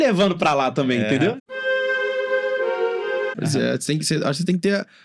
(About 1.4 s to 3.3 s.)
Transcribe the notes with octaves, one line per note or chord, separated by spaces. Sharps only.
G#4 C5
G#4 C5
F#4 A#4
G#4 C5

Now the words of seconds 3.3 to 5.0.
Pois é, você tem que ser, acho que você tem que ter